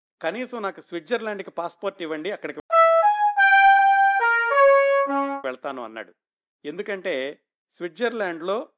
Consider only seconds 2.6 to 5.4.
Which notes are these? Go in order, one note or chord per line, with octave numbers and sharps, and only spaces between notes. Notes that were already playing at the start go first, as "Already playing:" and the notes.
E5
G#5
G5
G5
A#4
C#5
C#4